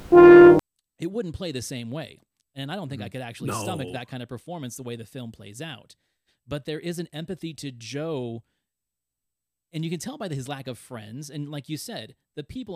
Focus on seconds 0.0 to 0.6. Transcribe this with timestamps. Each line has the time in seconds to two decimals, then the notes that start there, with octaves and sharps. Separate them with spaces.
0.11 G2 D#3 F4